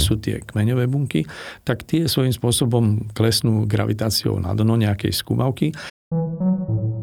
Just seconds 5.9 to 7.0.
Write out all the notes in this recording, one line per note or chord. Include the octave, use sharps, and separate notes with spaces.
E3
F#3
A2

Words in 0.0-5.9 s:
sú tie kmeňové bunky, tak tie svojím spôsobom klesnú gravitáciou na dno nejakej skúmavky